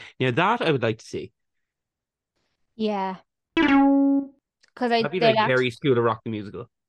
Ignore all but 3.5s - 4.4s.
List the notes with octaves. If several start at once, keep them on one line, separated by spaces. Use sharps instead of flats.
E4
D4
C#4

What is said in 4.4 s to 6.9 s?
Because I That'd be like Harry School of Rock the musical.